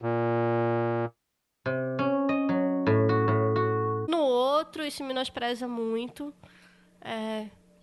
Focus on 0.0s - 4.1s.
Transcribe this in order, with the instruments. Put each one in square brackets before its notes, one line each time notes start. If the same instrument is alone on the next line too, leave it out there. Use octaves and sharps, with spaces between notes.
[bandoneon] A#2
[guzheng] C3
C#4
D#5
F#3
A2
F#4
A2
F#4